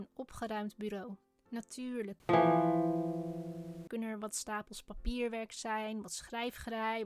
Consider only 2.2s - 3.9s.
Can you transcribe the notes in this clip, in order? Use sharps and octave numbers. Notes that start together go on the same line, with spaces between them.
E3 F3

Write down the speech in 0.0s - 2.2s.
een opgeruimd bureau. Natuurlijk